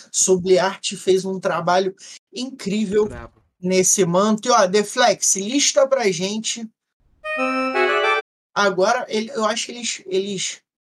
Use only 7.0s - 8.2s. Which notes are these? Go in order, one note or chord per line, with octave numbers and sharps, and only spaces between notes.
D#5
C4 E6
F#4 G#4 E5 F#5 G#5
D5 E5 F#6
A4 G5 D6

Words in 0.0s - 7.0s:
Subliarte fez um trabalho incrível Brabo. nesse manto. E, ó, Deflex, lista pra gente.